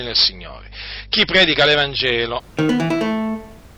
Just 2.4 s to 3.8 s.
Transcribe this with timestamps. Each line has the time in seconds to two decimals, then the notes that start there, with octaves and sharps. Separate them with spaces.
2.59 D#3
2.69 B3
2.80 E3
2.90 E4
3.01 A3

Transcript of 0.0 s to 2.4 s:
del Signore, chi predica l'Evangelo